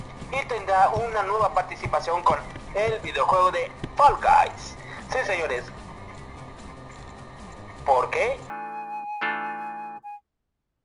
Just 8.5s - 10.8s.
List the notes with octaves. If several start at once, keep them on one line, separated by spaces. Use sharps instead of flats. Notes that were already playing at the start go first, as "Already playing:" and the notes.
Already playing: E3 A3 D4 F4 A4 G#5
E3 A3 D4 F4 A4
G#5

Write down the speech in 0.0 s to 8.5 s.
y tendrá una nueva participación con el videojuego de Fall Guys. Sí, señores. ¿Por qué?